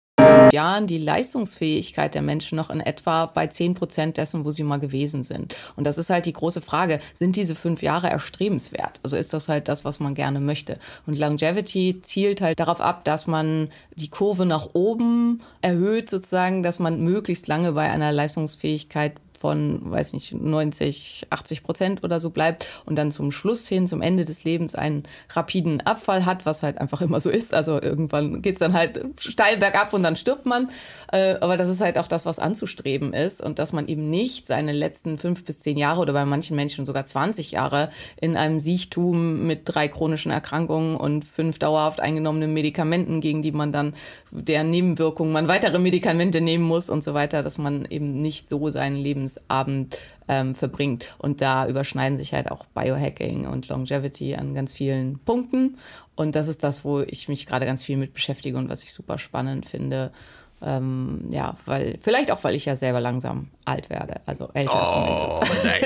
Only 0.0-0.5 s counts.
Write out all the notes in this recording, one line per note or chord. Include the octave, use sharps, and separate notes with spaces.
C3 D#3 G#3 A#4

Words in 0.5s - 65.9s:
Jahren die Leistungsfähigkeit der Menschen noch in etwa bei zehn Prozent dessen, wo sie mal gewesen sind. Und das ist halt die große Frage. Sind diese fünf Jahre erstrebenswert? Also ist das halt das, was man gerne möchte? Und Longevity zielt halt darauf ab, dass man die Kurve nach oben erhöht, sozusagen, dass man möglichst lange bei einer Leistungsfähigkeit von, weiß nicht, 90, 80 Prozent oder so bleibt und dann zum Schluss hin, zum Ende des Lebens einen rapiden Abfall hat, was halt einfach immer so ist. Also irgendwann geht's dann halt steil bergab und dann stirbt man. Äh, aber das ist halt auch das, was anzustreben ist und dass man eben nicht seine letzten fünf bis zehn Jahre oder bei manchen Menschen sogar 20 Jahre in einem Siechtum mit drei chronischen Erkrankungen und fünf dauerhaft eingenommenen Medikamenten, gegen die man dann deren Nebenwirkungen man weitere Medikamente nehmen muss und so weiter, dass man eben nicht so seinen Lebens Abend ähm, verbringt. Und da überschneiden sich halt auch Biohacking und Longevity an ganz vielen Punkten. Und das ist das, wo ich mich gerade ganz viel mit beschäftige und was ich super spannend finde. Ähm, ja, weil, vielleicht auch, weil ich ja selber langsam alt werde, also älter Oh, nein,